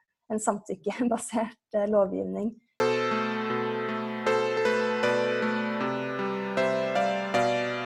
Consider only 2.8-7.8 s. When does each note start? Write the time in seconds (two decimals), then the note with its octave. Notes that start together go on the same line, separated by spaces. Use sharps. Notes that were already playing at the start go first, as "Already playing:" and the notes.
Already playing: B2 A4 C5
3.11 A3
3.50 B2
3.89 A3
4.26 B2 A4 C5
4.57 A4
4.65 A3 B4
5.03 B2 B4 D5
5.42 A3
5.80 C3
6.19 G3
6.57 C3 C5 E5
6.95 G3 D5 F5
7.34 B2 D5 F5